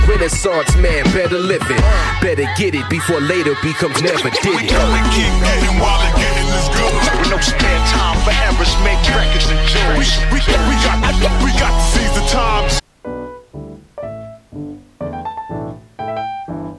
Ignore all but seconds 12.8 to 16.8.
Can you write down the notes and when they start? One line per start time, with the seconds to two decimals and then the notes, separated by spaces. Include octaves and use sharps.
13.05 B1 B2 B3 D4 B4
13.53 D2 D3 G3 E4
13.98 D5
14.03 A1 A2 A3 E5
14.52 G1 G2 D3
15.00 E2 D3 A3 D4 D5
15.13 G5
15.25 A5
15.37 A5
15.49 B1 A2 E3 A3 D4
15.99 A2 A3 E4 G5
16.08 E5
16.17 G5
16.48 G1 G2 E3